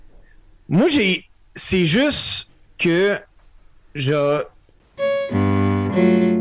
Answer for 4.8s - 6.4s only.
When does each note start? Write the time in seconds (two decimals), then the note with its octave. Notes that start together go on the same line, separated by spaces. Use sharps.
4.99 C#5
5.32 G2 B3
5.93 F#3 A3 F4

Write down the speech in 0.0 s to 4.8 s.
Moi, j'ai. C'est juste. que je,